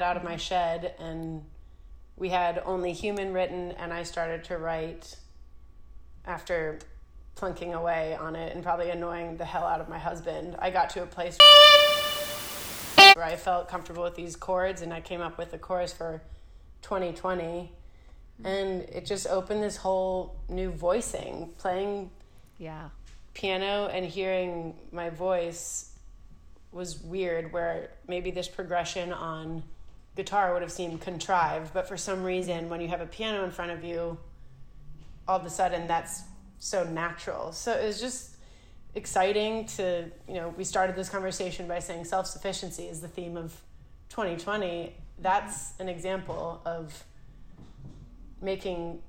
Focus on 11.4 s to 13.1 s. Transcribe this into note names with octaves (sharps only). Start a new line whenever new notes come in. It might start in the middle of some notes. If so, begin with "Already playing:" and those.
Already playing: D5
G4